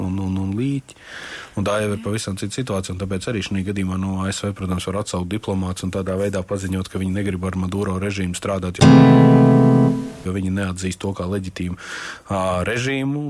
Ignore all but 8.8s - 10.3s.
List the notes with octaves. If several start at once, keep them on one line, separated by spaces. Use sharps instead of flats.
C3 D#3 E3 G#3 A3 B3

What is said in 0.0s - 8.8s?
un, un, un līķi. Un tā jau ir pavisam cita situācija. Tāpēc arī šajā gadījumā no ASV, protams, var atsaukt diplomāts un tādā veidā paziņot, ka viņi negrib ar Maduro režīmu strādāt,